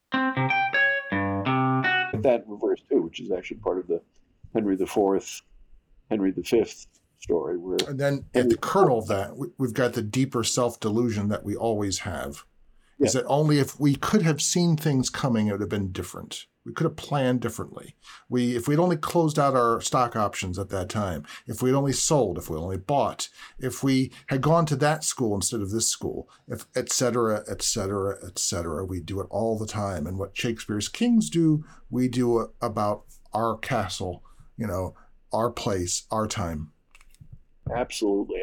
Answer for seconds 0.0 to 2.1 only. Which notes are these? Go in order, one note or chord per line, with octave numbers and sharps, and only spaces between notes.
C4
C3
G5
C#5
G2
C3
F#4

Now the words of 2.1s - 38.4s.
get that in reverse too, which is actually part of the Henry the Fourth, Henry the Fifth story. Where and then at the kernel of that, we've got the deeper self delusion that we always have yeah. is that only if we could have seen things coming, it would have been different. We could have planned differently. We, if we'd only closed out our stock options at that time, if we'd only sold, if we only bought, if we had gone to that school instead of this school, if et cetera, et cetera, et cetera, we do it all the time. And what Shakespeare's kings do, we do about our castle, you know, our place, our time. Absolutely.